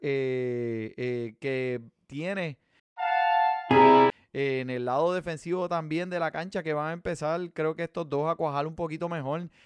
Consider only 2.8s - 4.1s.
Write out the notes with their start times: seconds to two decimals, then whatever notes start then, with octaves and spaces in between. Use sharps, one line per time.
2.99 F5 F#5 A5
3.71 C3 G3 E4 G#4 A#5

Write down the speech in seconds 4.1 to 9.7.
en el lado defensivo también de la cancha que van a empezar, creo que estos dos a cuajar un poquito mejor